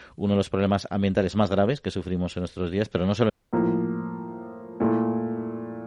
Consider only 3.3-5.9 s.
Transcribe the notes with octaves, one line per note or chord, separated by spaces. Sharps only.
A2 F3 A#3
A#2 A3 E4